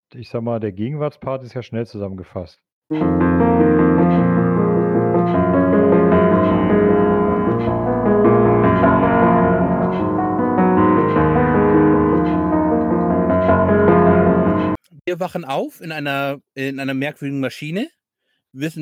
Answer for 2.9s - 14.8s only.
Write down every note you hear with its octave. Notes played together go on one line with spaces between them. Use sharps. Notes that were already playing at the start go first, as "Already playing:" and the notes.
Already playing: D#3
F2
F2
A#3
D#3
F2
F3
A#2
A#2
G#3
F3
A#2
F3
F#2
C#4
G#3
F3
F#2
G#2
A#1
G#3
F3
G#2
A#1
A#2
A#1
B3
G#3
A#2
A#1
F#2
F#1
A#3
F3
F#2
F#1
F#3
G#2
F#4
B3
F#3
G#2
D#3
D#2
B3
G#3
D#3
D#2
F3
F#2
D#4
A#3
F3
F#2
F#2
F#1
G#3
F3
F#2
F#1
G#2